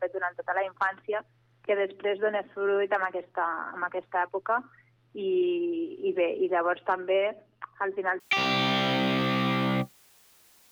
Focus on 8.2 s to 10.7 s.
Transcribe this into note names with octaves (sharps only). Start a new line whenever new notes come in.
C2 G4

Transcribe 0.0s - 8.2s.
fet durant tota la infància, que després dona fruit en aquesta, en aquesta època i, i bé, i llavors també al final